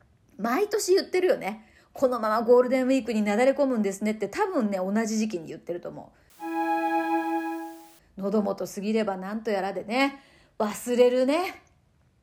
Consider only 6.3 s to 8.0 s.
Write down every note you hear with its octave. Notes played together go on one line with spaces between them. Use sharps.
E4 G#5